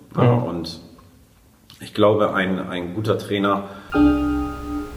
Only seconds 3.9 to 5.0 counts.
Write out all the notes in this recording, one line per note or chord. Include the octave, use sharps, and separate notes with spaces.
C2 D4 G#4 G5 D#6 F6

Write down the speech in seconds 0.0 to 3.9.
Ja. Und ich glaube, ein, ein guter Trainer